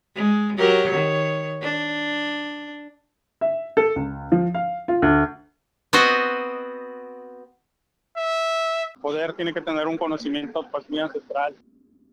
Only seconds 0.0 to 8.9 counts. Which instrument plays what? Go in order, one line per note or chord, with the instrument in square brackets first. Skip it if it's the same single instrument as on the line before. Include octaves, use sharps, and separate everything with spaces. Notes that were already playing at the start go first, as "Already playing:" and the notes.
[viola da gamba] G#3
F#3 G4 A#4
D#3 C#5
D4
[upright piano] E5
A4
C#2
F3
F5
F4
D2
[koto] B3 C4 F#4 C5 D#5
[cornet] E5